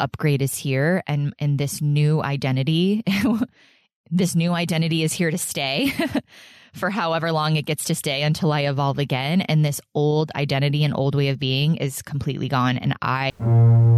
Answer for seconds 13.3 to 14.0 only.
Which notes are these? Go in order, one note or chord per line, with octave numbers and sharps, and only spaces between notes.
A#2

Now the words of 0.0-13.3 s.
upgrade is here and and this new identity this new identity is here to stay for however long it gets to stay until I evolve again. And this old identity and old way of being is completely gone. And I